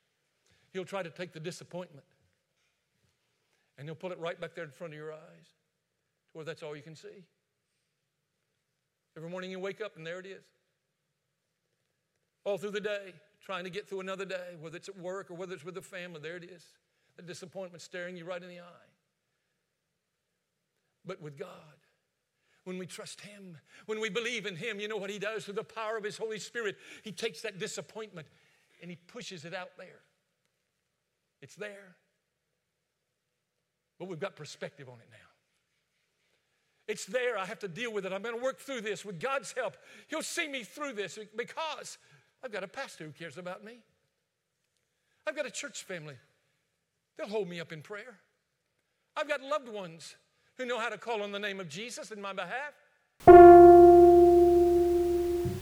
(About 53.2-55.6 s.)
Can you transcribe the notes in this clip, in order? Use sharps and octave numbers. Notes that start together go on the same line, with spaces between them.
C#2 F4 F#4 F5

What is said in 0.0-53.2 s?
He'll try to take the disappointment and he'll put it right back there in front of your eyes to where that's all you can see. Every morning you wake up and there it is. All through the day, trying to get through another day, whether it's at work or whether it's with the family, there it is. The disappointment staring you right in the eye. But with God, when we trust Him, when we believe in Him, you know what He does through the power of His Holy Spirit? He takes that disappointment and He pushes it out there. It's there. But we've got perspective on it now. It's there. I have to deal with it. I'm going to work through this with God's help. He'll see me through this because I've got a pastor who cares about me. I've got a church family. They'll hold me up in prayer. I've got loved ones who know how to call on the name of Jesus in my behalf.